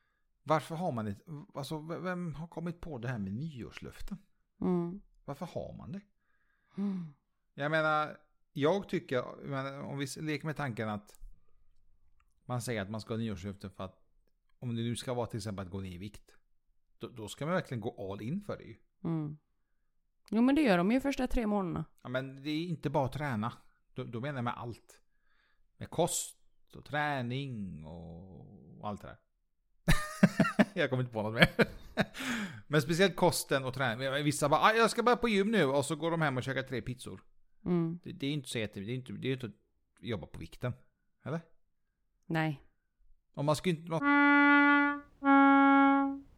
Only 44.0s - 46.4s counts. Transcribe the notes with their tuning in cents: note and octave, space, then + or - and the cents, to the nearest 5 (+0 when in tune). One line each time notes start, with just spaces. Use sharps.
D4 -40
C#4 -10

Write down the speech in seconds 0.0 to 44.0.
Varför har man ett, alltså vem har kommit på det här med nyårslöften? Mm. Varför har man det? Mm. Jag menar, jag tycker, om vi leker med tanken att man säger att man ska ha nyårslöften för att om det nu ska vara till exempel att gå ner i vikt. Då, då ska man verkligen gå all in för det ju. Mm. Jo men det gör de ju första tre månaderna. Ja, men det är inte bara att träna. Då, då menar jag med allt. Med kost och träning och, allt det där. jag kommer inte på något mer. men speciellt kosten och träning. Vissa bara, "Ah, jag ska börja på gym nu och så går de hem och käkar tre pizzor. Mm. Det, det är inte så jätte, det är inte, det är inte att jobba på vikten. Eller? Nej. Och man ska, ju inte- man